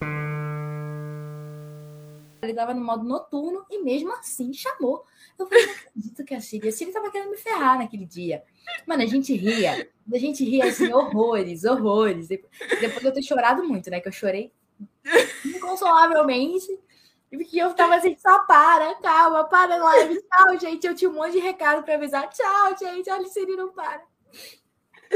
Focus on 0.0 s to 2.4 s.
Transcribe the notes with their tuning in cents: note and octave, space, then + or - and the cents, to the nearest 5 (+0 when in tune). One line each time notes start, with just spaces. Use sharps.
D3 +30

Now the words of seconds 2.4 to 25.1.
Ele tava no modo noturno e mesmo assim chamou. Eu falei, não acredito que a Siri, a Siri tava querendo me ferrar naquele dia. Mano, a gente ria, a gente ria assim, horrores, horrores. Depois de eu ter chorado muito, né? Que eu chorei inconsolavelmente. E eu tava assim, só para, calma, para a live, tchau, gente. Eu tinha um monte de recado para avisar. Tchau, gente. Olha, Siri não para.